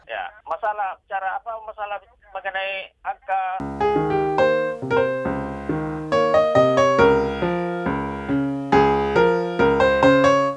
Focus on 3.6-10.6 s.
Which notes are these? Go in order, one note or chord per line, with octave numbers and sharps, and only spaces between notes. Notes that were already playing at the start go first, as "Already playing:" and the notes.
Already playing: C#2
G#4
D#3
G4
A#3 C5
C3
A#4
C5
C#2
D#3
A#3 C#5
D#5
C3 D#5
C#5
C#2 A#4
F3
C#2
C#3
C#2 G#4
F3 A#4
C#2 A#4
C5
C#3 C5
C#5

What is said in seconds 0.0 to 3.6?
Ya masalah cara apa masalah mengenai angka